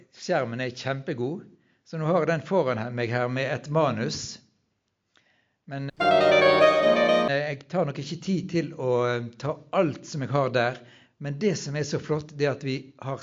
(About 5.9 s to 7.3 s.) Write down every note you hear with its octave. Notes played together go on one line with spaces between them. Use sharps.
G2 D#3 F#3 F5
E5
D#5
D5
C#5
D#5
G#2 F3 A#3 D#5
D5
D#5